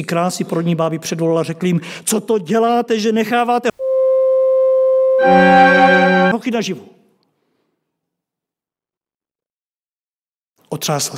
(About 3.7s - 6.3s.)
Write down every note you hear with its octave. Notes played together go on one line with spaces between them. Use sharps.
C5
F#3 C#4 G5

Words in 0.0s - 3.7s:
král si pro ní báby a řekl jim, co to děláte, že necháváte